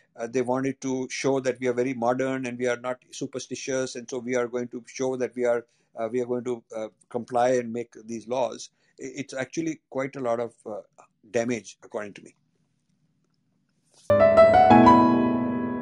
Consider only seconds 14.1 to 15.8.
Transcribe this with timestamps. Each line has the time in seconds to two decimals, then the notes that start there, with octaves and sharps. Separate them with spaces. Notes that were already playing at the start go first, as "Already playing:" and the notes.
Already playing: G#2 D5
14.20 E5
14.37 E5
14.54 F#5
14.70 B2 A3 E4 G#5
14.86 B5